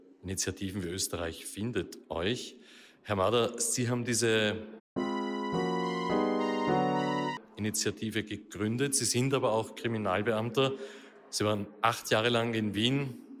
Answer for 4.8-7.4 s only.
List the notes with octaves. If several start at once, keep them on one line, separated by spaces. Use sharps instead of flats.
G#3 C4 F4 G#4 B5
F3 A#3 C#4 F#4 B5
C6
G3 B3 D#4 G#4
A#5
D3 F#3 B3 D4 F#4
B5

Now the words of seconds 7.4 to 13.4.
Initiative gegründet. Sie sind aber auch Kriminalbeamter. Sie waren acht Jahre lang in Wien